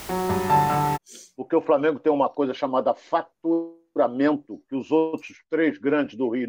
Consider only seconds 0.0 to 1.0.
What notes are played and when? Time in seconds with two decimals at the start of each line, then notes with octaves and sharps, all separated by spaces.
0.09 F#3
0.29 G2
0.50 D3 A5
0.70 D3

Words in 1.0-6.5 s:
Porque o Flamengo tem uma coisa chamada faturamento, que os outros três grandes do Rio